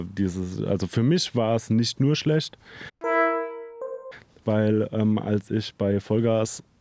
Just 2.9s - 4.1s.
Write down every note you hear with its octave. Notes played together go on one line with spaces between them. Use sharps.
E4 A#4
C5